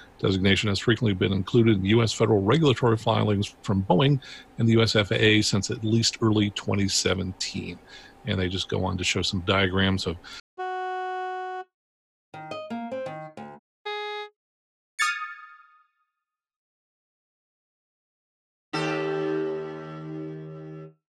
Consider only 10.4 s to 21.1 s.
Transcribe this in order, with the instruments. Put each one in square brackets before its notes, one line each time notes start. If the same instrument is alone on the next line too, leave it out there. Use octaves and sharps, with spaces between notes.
[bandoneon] F#4
[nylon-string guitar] D#3
D#5
A#3
C4
D#3
D2
[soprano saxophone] G#4
[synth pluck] D#6 F6 G#6 A6 C#7
[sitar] D#2 G4 A4